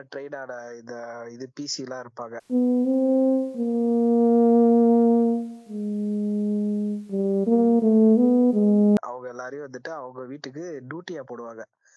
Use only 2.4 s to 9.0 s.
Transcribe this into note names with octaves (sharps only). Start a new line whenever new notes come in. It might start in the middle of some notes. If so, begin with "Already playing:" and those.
B3
C4
A#3
G#3
G3
A#3
A3
B3
G#3